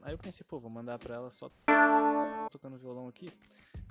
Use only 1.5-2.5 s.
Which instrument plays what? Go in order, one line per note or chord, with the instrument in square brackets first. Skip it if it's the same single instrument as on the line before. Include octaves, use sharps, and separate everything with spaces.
[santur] A3 [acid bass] D4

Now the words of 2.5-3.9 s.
tocando violão aqui, que